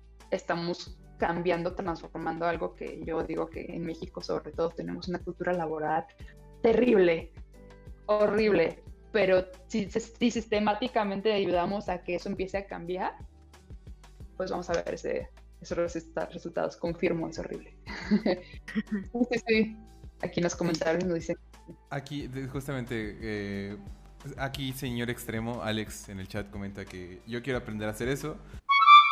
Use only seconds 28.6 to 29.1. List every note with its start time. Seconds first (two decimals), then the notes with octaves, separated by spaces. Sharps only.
28.69 C#6
28.81 E6
28.86 D6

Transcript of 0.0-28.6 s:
estamos cambiando, transformando algo que yo digo que en México sobre todo tenemos una cultura laboral terrible, horrible, pero si, sistemáticamente ayudamos a que eso empiece a cambiar, pues vamos a ver ese, esos resultados. Confirmo, es horrible. sí, sí. Aquí en los comentarios nos dicen. Aquí, justamente, eh, Aquí, señor extremo, Alex en el chat comenta que yo quiero aprender a hacer eso